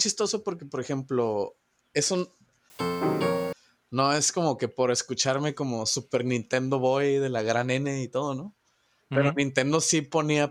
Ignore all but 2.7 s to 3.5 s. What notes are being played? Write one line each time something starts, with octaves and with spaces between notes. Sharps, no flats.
F2 A4 C5
C3 D#3 F#3
F2 A#4 C#5